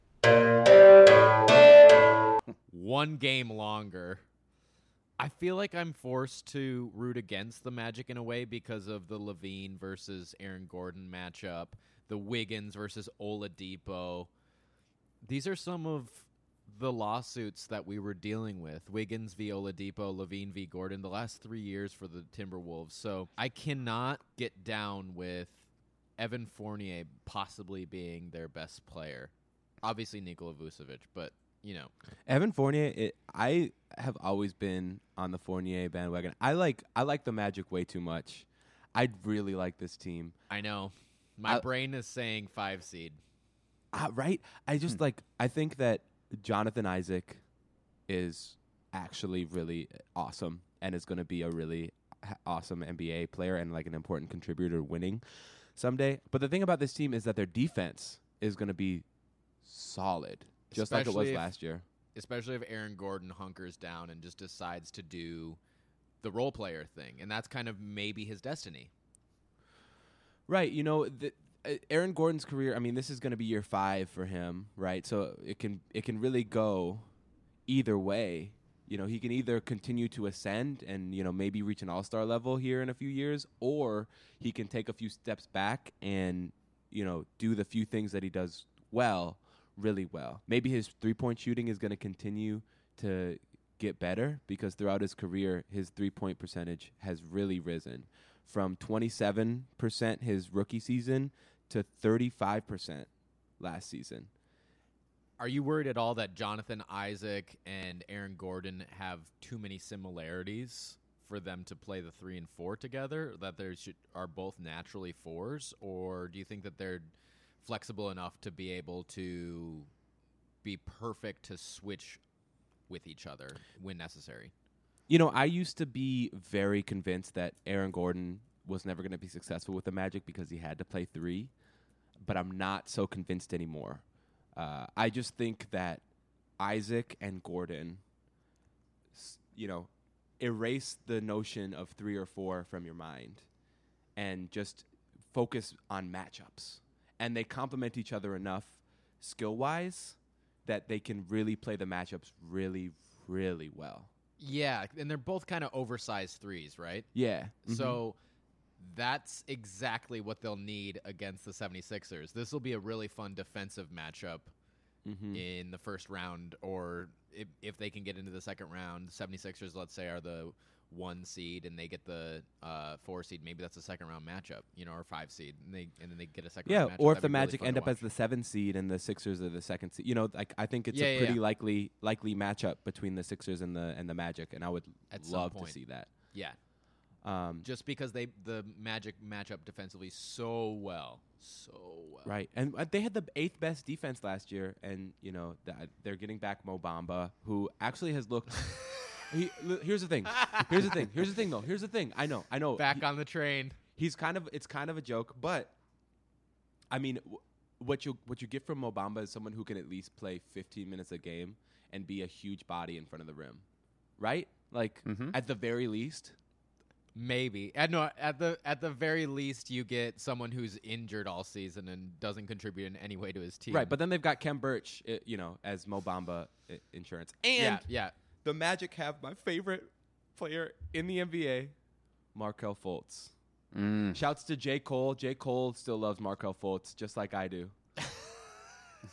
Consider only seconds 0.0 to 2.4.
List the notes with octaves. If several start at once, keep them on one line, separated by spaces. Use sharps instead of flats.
A#2
G3 C4
A2
A3 D4
A2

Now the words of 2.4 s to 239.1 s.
one game longer. I feel like I'm forced to root against the Magic in a way because of the LaVine versus Aaron Gordon matchup, the Wiggins versus Oladipo. These are some of the lawsuits that we were dealing with Wiggins v. Oladipo, LaVine v. Gordon, the last three years for the Timberwolves. So I cannot get down with Evan Fournier possibly being their best player. Obviously, Nikola Vucevic, but, you know, Evan Fournier. It, I have always been on the Fournier bandwagon. I like I like the Magic way too much. I really like this team. I know. My I- brain is saying five seed. Uh, right? I just like I think that Jonathan Isaac is actually really awesome and is going to be a really awesome NBA player and like an important contributor winning someday. But the thing about this team is that their defense is going to be solid, just like it was if- last year. especially if Aaron Gordon hunkers down and just decides to do the role player thing, and that's kind of maybe his destiny. Right. You know, the, uh, Aaron Gordon's career. I mean, this is going to be year five for him, right? So it can it can really go either way. You know, he can either continue to ascend and you know maybe reach an All Star level here in a few years, or he can take a few steps back and you know do the few things that he does well, really well. Maybe his three point shooting is going to continue to get better because throughout his career, his three point percentage has really risen from 27% his rookie season to 35% last season. Are you worried at all that Jonathan Isaac and Aaron Gordon have too many similarities for them to play the three and four together? That they should are both naturally fours, or do you think that they're flexible enough to be able to be perfect to switch with each other when necessary? You know, I used to be very convinced that Aaron Gordon was never going to be successful with the Magic because he had to play three, but I'm not so convinced anymore. Uh, I just think that Isaac and Gordon, you know, erase the notion of three or four from your mind and just focus on matchups. And they complement each other enough skill wise that they can really play the matchups really, really well. Yeah, and they're both kind of oversized threes, right? Yeah. Mm-hmm. So that's exactly what they'll need against the 76ers. This will be a really fun defensive matchup mm-hmm. in the first round, or if, if they can get into the second round. The 76ers, let's say, are the one seed and they get the uh, four seed. Maybe that's a second round matchup, you know, or five seed, and they and then they get a second. Yeah, round matchup. or if the be really Magic end up as the seven seed and the Sixers are the second seed, you know, like I think it's Yeah, a yeah, pretty yeah. likely likely matchup between the Sixers and the and the Magic, and I would At love to see that. yeah, Um, just because they the Magic match up defensively so well, so well. right, and uh, they had the eighth best defense last year, and you know th- they're getting back Mo Bamba, who actually has looked. he, here's the thing. Here's the thing. Here's the thing, though. Here's the thing. I know. I know. Back He- on the train. he's kind of it's kind of a joke, but I mean, w- what you what you get from Mo Bamba is someone who can at least play 15 minutes a game and be a huge body in front of the rim, right? Like at the very least. Maybe at no at the at the very least you get someone who's injured all season and doesn't contribute in any way to his team. Right, but then they've got Khem Birch, uh, you know, as Mo Bamba uh, insurance. And yeah, yeah. The Magic have my favorite player in the NBA, Markelle Fultz. Mm. Shouts to J. Cole. J. Cole still loves Markelle Fultz, just like I do.